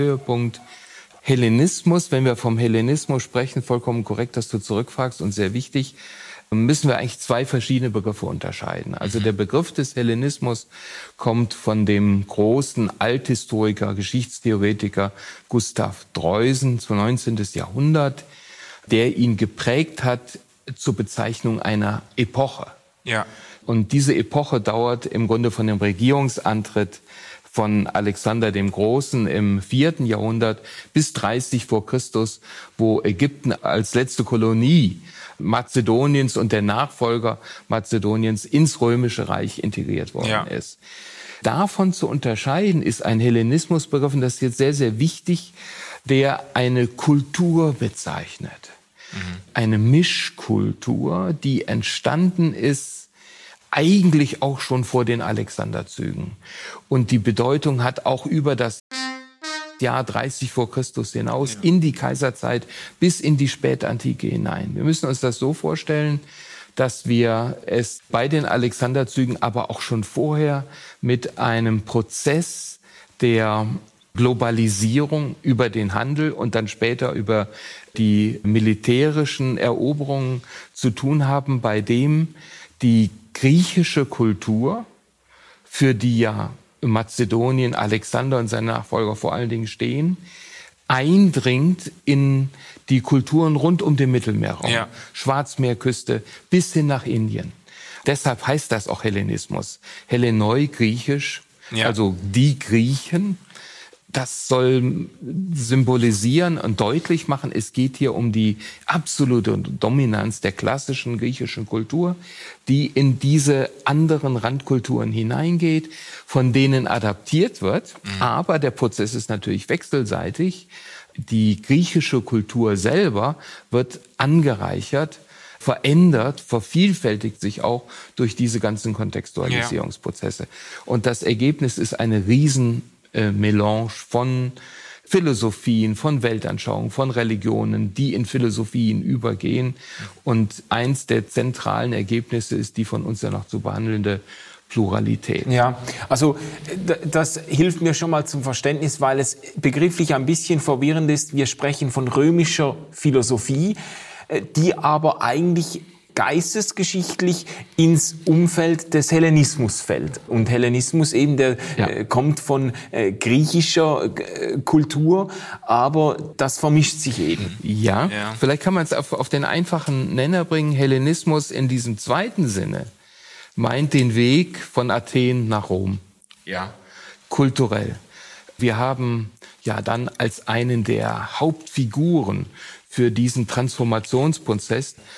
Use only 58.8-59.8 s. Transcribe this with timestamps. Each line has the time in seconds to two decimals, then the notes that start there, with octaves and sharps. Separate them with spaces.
58.91 C4
59.43 D#4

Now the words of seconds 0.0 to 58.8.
Höhepunkt. Hellenismus, wenn wir vom Hellenismus sprechen, vollkommen korrekt, dass du zurückfragst und sehr wichtig, müssen wir eigentlich zwei verschiedene Begriffe unterscheiden. Also mhm. der Begriff des Hellenismus kommt von dem großen Althistoriker, Geschichtstheoretiker Gustav Dreusen zu 19. Jahrhundert, der ihn geprägt hat zur Bezeichnung einer Epoche. Ja. Und diese Epoche dauert im Grunde von dem Regierungsantritt von Alexander dem Großen im vierten Jahrhundert bis 30 vor Christus, wo Ägypten als letzte Kolonie Mazedoniens und der Nachfolger Mazedoniens ins römische Reich integriert worden ja. ist. Davon zu unterscheiden ist ein Hellenismusbegriff, und das ist jetzt sehr, sehr wichtig, der eine Kultur bezeichnet. Mhm. Eine Mischkultur, die entstanden ist eigentlich auch schon vor den Alexanderzügen. Und die Bedeutung hat auch über das